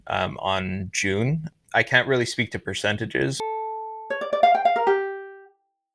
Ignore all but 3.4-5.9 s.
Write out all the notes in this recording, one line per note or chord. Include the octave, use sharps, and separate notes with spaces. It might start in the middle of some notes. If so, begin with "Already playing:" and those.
Already playing: A4
C#5
D5
D5
F5
G5
F5
A#4
G4